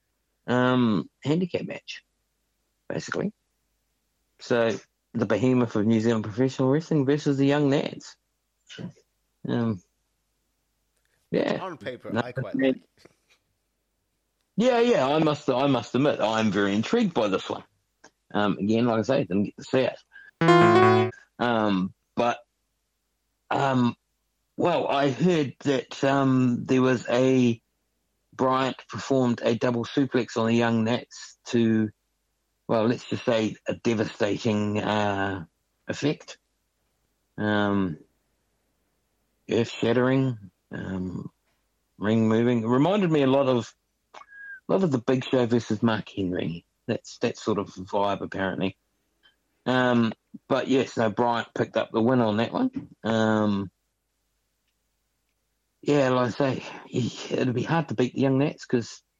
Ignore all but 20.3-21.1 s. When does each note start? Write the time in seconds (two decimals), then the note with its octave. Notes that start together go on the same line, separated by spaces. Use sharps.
20.41 E3
20.48 F4
20.61 A2
20.75 F#4
20.82 A2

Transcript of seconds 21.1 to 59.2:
Um, but, um, well, I heard that um, there was a Bryant performed a double suplex on the young Nats to well, let's just say a devastating uh, effect. Um, earth shattering, um, ring moving. It reminded me a lot of a lot of the Big Show versus Mark Henry. That's that sort of vibe apparently. Um, but yes, no, Bryant picked up the win on that one. Um, yeah, like I say, it'd be hard to beat the young Nats because